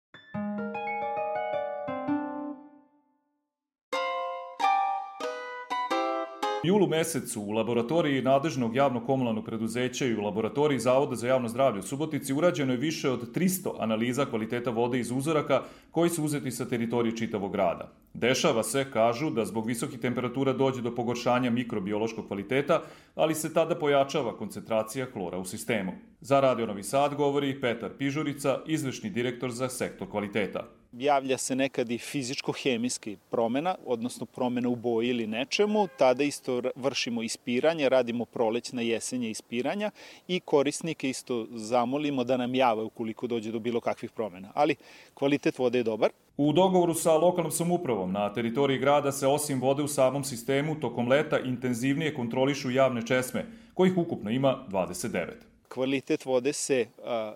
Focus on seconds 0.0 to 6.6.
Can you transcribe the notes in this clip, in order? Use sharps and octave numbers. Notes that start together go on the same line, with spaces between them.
A6
G#3
A#4
G#5
C#7
D5
D#5
F#5
D5
C4
D4
C5 F5 B5
D5 G5 G#5 A#5
B4 D#5
F#5 B5
E4 G4 C5 E5
G#4 C5 D#5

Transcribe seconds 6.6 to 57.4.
julu mesecu u laboratoriji nadležnog javnog komunalnog preduzeća i u laboratoriji Zavoda za javno zdravlje u Subotici urađeno je više od 300 analiza kvaliteta vode iz uzoraka koji su uzeti sa teritorije čitavog grada. Dešava se, kažu, da zbog visokih temperatura dođe do pogoršanja mikrobiološkog kvaliteta, ali se tada pojačava koncentracija klora u sistemu. Za Radio Novi Sad govori Petar Pižurica, izvršni direktor za sektor kvaliteta. Javlja se nekad i fizičko-hemijski promena, odnosno promena u boji ili nečemu, tada isto vršimo ispiranje, radimo prolećna jesenja ispiranja i korisnike isto zamolimo da nam jave ukoliko dođe do bilo kakvih promena. Ali kvalitet vode je dobar, U dogovoru sa lokalnom samupravom na teritoriji grada se osim vode u samom sistemu tokom leta intenzivnije kontrolišu javne česme, kojih ukupno ima 29 kvalitet vode se a,